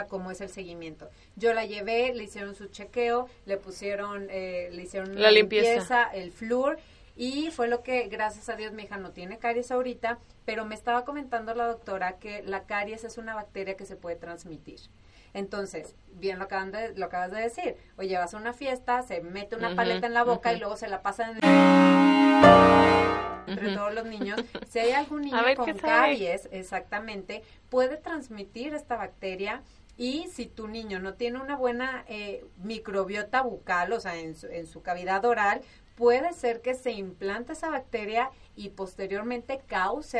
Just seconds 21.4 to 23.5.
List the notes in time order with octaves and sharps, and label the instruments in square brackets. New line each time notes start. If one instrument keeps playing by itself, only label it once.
[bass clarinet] F#3 [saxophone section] G#3 D#4 [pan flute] C#4
[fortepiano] B1 D5 F5 [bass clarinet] F#2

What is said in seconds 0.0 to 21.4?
cómo es el seguimiento. Yo la llevé, le hicieron su chequeo, le pusieron, eh, le hicieron La limpieza. el flúor y fue lo que, gracias a Dios, mi hija no tiene caries ahorita, pero me estaba comentando la doctora que la caries es una bacteria que se puede transmitir. Entonces, bien lo, acaban de, lo acabas de decir, o llevas a una fiesta, se mete una paleta en la boca y luego se la pasan